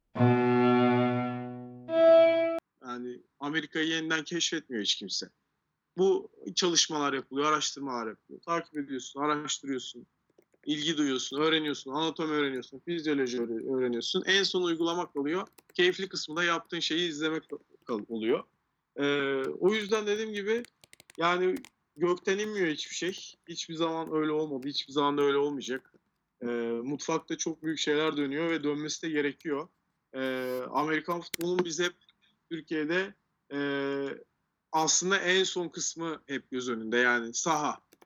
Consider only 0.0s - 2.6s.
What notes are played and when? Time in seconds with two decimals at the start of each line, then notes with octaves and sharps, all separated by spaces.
0.16 B2
1.90 E4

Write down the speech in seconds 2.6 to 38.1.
Yani Amerika'yı yeniden keşfetmiyor hiç kimse. Bu çalışmalar yapılıyor, araştırmalar yapılıyor. Takip ediyorsun, araştırıyorsun, ilgi duyuyorsun, öğreniyorsun, anatomi öğreniyorsun, fizyoloji öğre- öğreniyorsun. En son uygulamak oluyor. Keyifli kısmı da yaptığın şeyi izlemek oluyor. Ee, o yüzden dediğim gibi yani gökten inmiyor hiçbir şey. Hiçbir zaman öyle olmadı. Hiçbir zaman da öyle olmayacak. Ee, mutfakta çok büyük şeyler dönüyor ve dönmesi de gerekiyor. Ee, Amerikan futbolunun biz hep Türkiye'de e, aslında en son kısmı hep göz önünde yani saha.